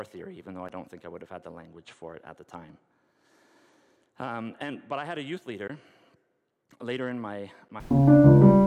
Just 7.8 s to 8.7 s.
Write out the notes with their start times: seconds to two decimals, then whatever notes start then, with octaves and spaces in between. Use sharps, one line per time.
7.91 C#3
8.07 D4
8.24 C#2
8.41 G3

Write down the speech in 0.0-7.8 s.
theory, even though I don't think I would have had the language for it at the time. Um, and, but I had a youth leader later in my, my